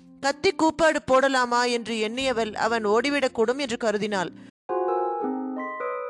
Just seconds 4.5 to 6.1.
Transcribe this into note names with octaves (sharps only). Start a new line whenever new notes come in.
F4 F#4 G#4 C5 F#5 G#5
A#4 B4 G5 G#5 E6
C4 D#4 G#4 A4
D#5 C6 B6
A4 B4 C#5 D#6 E6 D7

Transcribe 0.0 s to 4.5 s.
கத்தி கூப்பாடு போடலாமா? என்று எண்ணியவள் அவன் ஓடிவிடக்கூடும் என்று கருதினாள்.